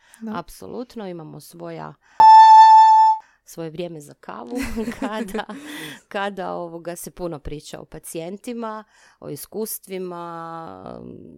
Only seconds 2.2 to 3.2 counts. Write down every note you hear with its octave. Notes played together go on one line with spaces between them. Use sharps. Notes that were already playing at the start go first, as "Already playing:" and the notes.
Already playing: A5